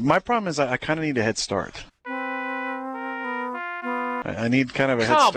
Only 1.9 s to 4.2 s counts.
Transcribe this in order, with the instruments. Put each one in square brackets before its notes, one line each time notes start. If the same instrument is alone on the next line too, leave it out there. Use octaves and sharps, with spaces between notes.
[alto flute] C4 [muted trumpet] B4
[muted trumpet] A#4
[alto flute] B3
[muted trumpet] F4
[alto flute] B3 [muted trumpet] F4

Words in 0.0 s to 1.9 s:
My problem is I, I kind of need a head start.